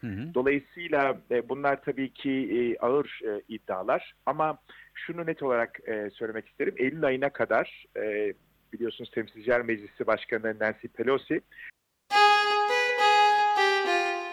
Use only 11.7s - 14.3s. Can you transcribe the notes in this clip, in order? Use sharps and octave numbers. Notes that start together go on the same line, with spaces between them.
G#4
B4
G#4
G4
F4